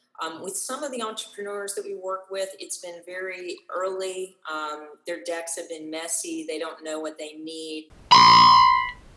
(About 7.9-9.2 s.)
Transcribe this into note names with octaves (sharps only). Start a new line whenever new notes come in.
B5 C6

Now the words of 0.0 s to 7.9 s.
Um, with some of the entrepreneurs that we work with, it's been very early. Um, their decks have been messy. They don't know what they need.